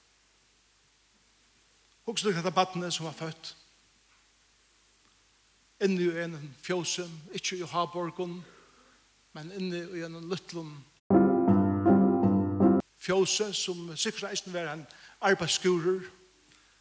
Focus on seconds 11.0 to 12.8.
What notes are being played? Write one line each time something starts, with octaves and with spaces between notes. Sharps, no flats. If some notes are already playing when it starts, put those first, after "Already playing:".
G3 C4 F4
G2
G3 C4 F4
G2
G3 C4 F4